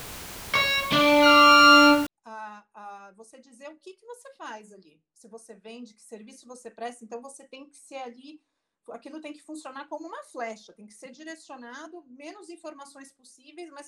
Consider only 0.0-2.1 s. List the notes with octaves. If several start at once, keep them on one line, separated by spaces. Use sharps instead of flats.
C#5
D4
F6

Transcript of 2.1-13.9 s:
a, a você dizer o que, que você faz ali. Se você vende, que serviço você presta, então você tem que ser ali, aquilo tem que funcionar como uma flecha, tem que ser direcionado, menos informações possíveis, mas